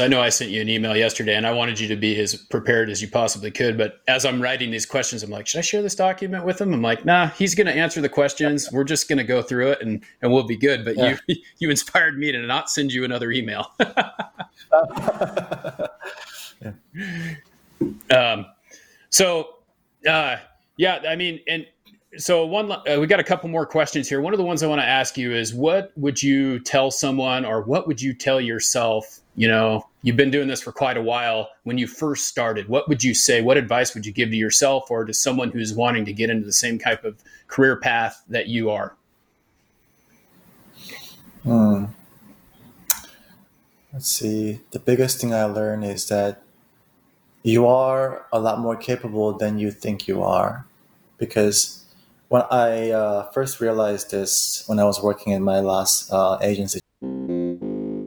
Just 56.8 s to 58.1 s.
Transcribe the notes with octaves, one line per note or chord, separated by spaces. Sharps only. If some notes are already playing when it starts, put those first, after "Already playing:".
C2
F2
G#1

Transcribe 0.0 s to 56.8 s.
I know I sent you an email yesterday and I wanted you to be as prepared as you possibly could. But as I'm writing these questions, I'm like, should I share this document with him? I'm like, nah, he's going to answer the questions. We're just going to go through it and, and we'll be good. But yeah. you you inspired me to not send you another email. yeah. um, so, uh, yeah, I mean, and so one uh, we got a couple more questions here one of the ones i want to ask you is what would you tell someone or what would you tell yourself you know you've been doing this for quite a while when you first started what would you say what advice would you give to yourself or to someone who's wanting to get into the same type of career path that you are hmm. let's see the biggest thing i learned is that you are a lot more capable than you think you are. Because when I uh, first realized this when I was working in my last uh, agency